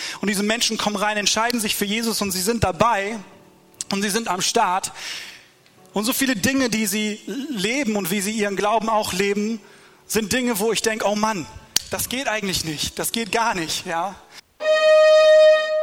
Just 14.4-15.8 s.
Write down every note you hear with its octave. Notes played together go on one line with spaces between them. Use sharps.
D#5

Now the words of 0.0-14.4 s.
Und diese Menschen kommen rein, entscheiden sich für Jesus und sie sind dabei und sie sind am Start. Und so viele Dinge, die sie leben und wie sie ihren Glauben auch leben, sind Dinge, wo ich denke, oh Mann, das geht eigentlich nicht, das geht gar nicht, ja.